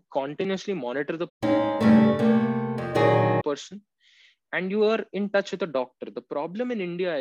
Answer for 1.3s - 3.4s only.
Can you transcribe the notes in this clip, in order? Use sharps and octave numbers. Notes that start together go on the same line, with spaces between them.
G#3 C4 C#4 D#4 G#4
G2 C#3 G3 A3
C3 A3 A#3
F2
A#2 D3 D#3 F#3 G#4